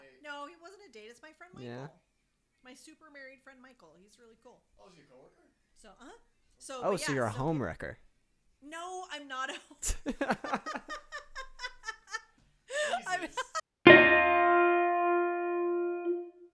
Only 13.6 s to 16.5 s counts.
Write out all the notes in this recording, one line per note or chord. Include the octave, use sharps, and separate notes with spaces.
F4 D#5